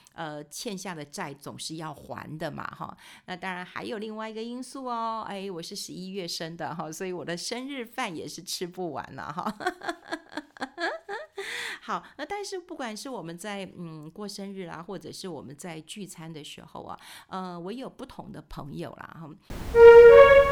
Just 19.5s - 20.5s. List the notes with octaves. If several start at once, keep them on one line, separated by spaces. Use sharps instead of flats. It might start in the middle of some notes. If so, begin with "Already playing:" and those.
A#4
C#5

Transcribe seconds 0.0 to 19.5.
呃，欠下的债总是要还的嘛，哈。那当然还有另外一个因素哦，哎，我是十一月生的哈，所以我的生日饭也是吃不完了哈。好，那但是不管是我们在嗯过生日啊，或者是我们在聚餐的时候啊，呃，我有不同的朋友啦，哈，